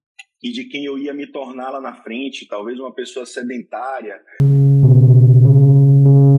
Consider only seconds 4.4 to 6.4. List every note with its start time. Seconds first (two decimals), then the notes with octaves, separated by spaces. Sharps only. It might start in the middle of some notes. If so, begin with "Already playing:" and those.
Already playing: C#3
4.83 B2
5.44 C#3
6.06 C#3